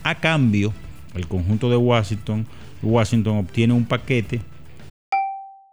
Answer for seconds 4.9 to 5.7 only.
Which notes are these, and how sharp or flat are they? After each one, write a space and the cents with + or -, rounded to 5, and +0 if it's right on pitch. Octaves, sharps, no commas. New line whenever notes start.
G5 -10